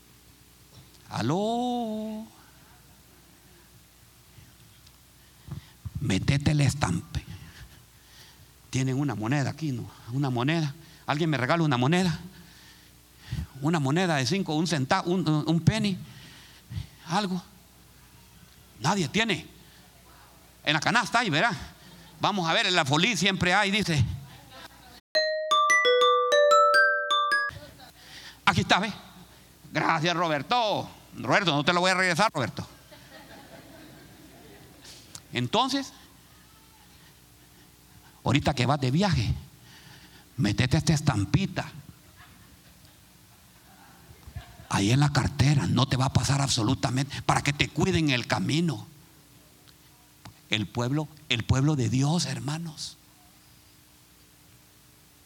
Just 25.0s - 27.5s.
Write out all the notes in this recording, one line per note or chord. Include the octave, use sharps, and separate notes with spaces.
D#5
D6
B6
B4
D6
D5
E6
G6
D6
G#6